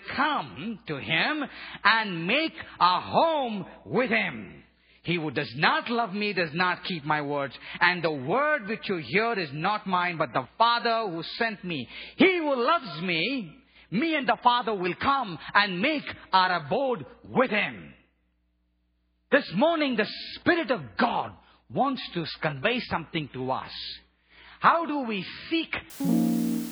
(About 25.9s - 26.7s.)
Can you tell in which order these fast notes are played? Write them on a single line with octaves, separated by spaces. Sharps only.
C#4 F3 A#3 D#4